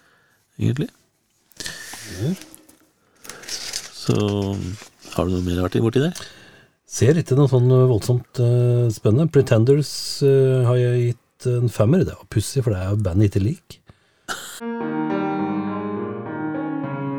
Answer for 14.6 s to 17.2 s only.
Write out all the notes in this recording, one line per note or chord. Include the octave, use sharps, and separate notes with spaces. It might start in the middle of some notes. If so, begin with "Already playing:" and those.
Already playing: A#3
D#3
G3
G#2
G#3
A#2
D#3
C#4
C#3